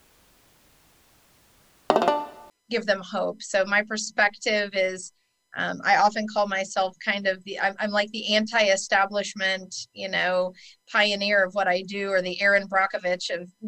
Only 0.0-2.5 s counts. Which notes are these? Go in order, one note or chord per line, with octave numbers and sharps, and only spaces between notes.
D#3
A3
F3
D4